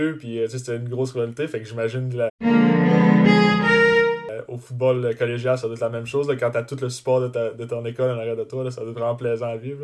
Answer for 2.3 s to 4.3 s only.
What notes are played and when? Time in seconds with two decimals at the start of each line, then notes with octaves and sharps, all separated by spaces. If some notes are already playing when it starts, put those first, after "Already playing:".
2.44 D3 F3 G#3 A#3
2.84 B3
3.25 G#4
3.65 A#4